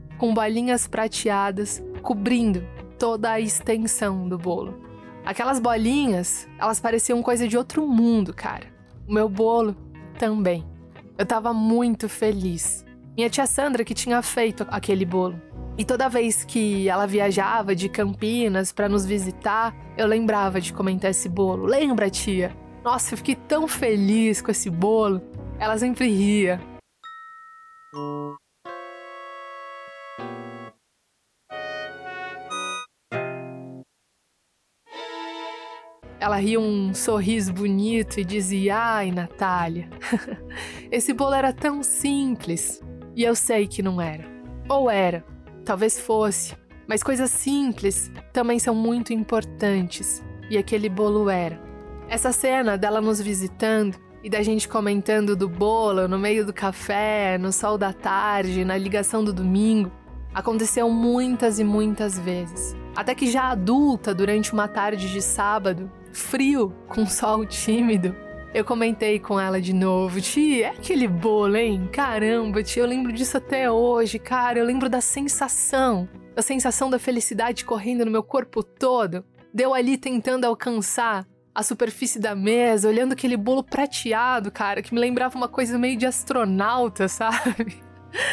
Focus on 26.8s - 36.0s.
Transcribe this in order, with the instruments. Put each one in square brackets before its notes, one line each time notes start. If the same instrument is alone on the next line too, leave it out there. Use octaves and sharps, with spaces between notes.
[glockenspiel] E6 A#6
[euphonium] D3 [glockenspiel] B5 C#6
[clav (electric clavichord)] F4 C5 [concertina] C#5 E5 C#6
[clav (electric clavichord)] A#2 B3 G4
[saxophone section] F2 C#3 F#5 [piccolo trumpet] D#5
[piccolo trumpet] F#4
[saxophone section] F#3 D4 [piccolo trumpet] B4 [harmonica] D#6
[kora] C3 F3 D#5 F5
[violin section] E4 A4 A#4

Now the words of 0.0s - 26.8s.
com bolinhas prateadas cobrindo toda a extensão do bolo. Aquelas bolinhas, elas pareciam coisa de outro mundo, cara. O meu bolo também. Eu tava muito feliz. Minha tia Sandra que tinha feito aquele bolo. E toda vez que ela viajava de Campinas para nos visitar, eu lembrava de comentar esse bolo. Lembra, tia? Nossa, eu fiquei tão feliz com esse bolo. Ela sempre ria.